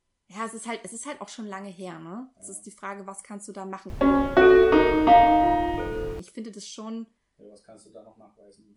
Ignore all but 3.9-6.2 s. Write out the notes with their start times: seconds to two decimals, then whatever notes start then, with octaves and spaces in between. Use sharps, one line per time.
4.01 C#4 F#4
4.37 F#4 A4 C#5
4.72 D#4 A#4
5.07 D#4 F5 A#5
5.43 F4
5.78 A4 C5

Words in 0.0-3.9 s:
ja, es ist halt, es ist halt auch schon lange her, ne? Es Ja. ist die Frage, was kannst du da machen?